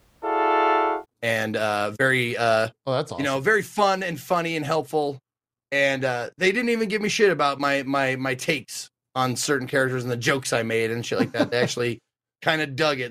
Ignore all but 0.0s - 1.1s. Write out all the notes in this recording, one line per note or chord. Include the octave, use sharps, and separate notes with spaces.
E4 F#4 G#4 A4 D5 F5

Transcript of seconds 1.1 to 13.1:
and uh, very uh, Oh, that's awesome. you know very fun and funny and helpful, and uh, they didn't even give me shit about my my my takes on certain characters and the jokes I made and shit like that. They actually kind of dug it.